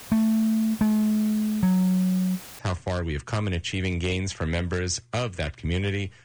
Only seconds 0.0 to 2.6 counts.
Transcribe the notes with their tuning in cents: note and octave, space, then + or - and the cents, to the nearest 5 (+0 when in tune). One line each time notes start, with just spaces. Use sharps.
A3 +5
A3 -45
F#3 -5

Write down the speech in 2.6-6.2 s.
how far we have come in achieving gains for members of that community